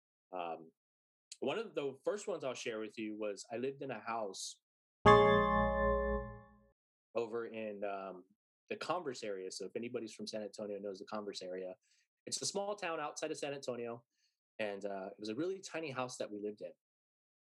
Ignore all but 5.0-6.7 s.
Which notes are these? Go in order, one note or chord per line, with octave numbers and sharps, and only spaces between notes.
A#1 G#3 G#4 C#5 C6 A6